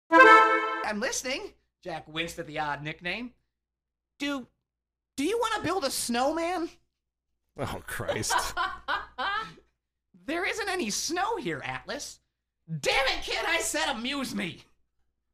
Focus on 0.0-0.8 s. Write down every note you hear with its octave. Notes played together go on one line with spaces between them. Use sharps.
E4
C5
A4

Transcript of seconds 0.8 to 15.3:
I'm listening. Jack winced at the odd nickname. Do do you want to build a snowman? Oh Christ. There isn't any snow here, Atlas. Damn it, kid, I said amuse me.